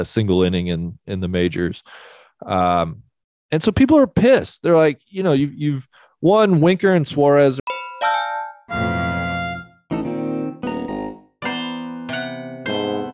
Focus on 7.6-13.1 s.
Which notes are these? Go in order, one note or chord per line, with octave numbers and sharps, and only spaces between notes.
C5 B5
D5 F5 A5 E6 F6 G6
G#5
B1 F2 A2 F5
A1 E3 D#4 A4
A#2 D#3 C4
D#1 B3 A#5
G#1 A#5
E3 B3 C5 D5 A#5
C3 F#5
E2 G#2 A3 B3 C5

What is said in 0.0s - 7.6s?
single inning in, in the majors. Um, and so people are pissed. They're like, you know, you, you've won Winker and Suarez